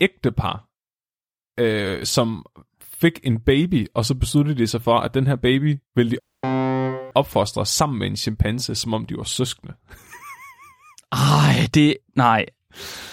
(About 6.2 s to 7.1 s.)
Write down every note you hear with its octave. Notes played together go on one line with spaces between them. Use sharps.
C3